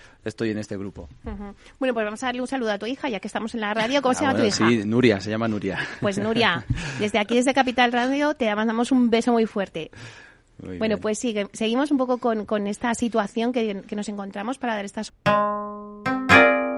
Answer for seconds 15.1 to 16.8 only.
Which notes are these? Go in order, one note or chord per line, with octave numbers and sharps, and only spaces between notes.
G#3
C4
C4 F4 G#4 A#4 D5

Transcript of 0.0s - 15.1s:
estoy en este grupo. Bueno, pues vamos a darle un saludo a tu hija, ya que estamos en la radio. ¿Cómo se llama tu hija? Sí, Nuria, se llama Nuria. Pues Nuria, desde aquí, desde Capital Radio, te mandamos un beso muy fuerte bueno, pues sigue, seguimos un poco con, esta situación que, nos encontramos para dar estas